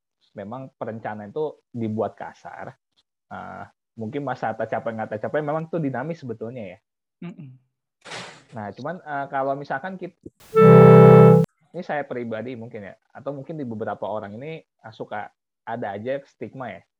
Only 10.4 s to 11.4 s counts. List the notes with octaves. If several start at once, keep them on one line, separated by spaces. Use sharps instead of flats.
C3 E3 G3 A4